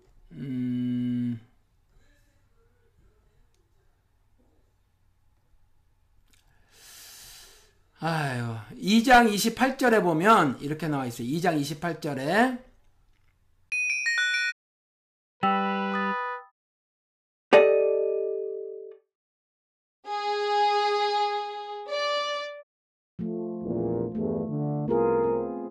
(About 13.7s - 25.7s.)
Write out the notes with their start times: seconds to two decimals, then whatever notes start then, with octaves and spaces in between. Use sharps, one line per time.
13.72 D#7
13.90 D7
14.06 A#6
14.18 F#6
14.34 D7
15.43 G3 B4 G5 E6
15.92 B5 D#6 A6
17.53 G4 A4 D5 D#5
20.07 G#4
21.89 D5
23.19 F3 A3
23.64 A#1 E2 A#2
24.15 E2 G2 A3
24.49 D3
24.88 C2 B3 F4 G#4 A#4
25.24 C4